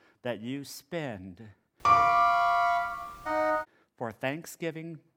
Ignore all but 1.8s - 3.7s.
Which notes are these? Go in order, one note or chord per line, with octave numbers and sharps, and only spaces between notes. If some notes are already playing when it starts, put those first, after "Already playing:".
F5 B5 C#6 D6
D#4 D#5 F#5